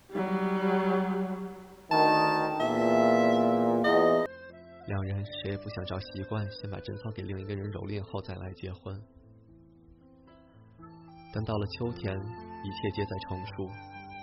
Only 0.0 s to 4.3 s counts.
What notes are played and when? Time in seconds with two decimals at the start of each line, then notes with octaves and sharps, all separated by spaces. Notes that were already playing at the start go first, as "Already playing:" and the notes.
0.11 F#3 G3
1.92 D2 D#3 A5
2.60 E2 A#2 E5
3.84 E2 D#5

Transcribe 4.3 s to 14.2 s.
两人谁也不想照习惯先把贞操给另一个人蹂躏后再来结婚，但到了秋天，一切皆在成熟。